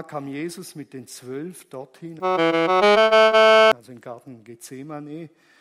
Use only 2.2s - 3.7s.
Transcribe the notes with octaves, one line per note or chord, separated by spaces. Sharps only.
F#3
E3
E3
F#3
G#3
A3
A3
A3